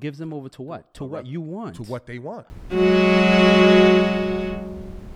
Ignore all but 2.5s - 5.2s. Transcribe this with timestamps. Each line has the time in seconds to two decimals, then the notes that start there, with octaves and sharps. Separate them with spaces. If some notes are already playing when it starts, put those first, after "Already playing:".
2.74 F#3 G#3 F#4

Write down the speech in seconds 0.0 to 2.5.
gives them over to what? To what you want. to what they want.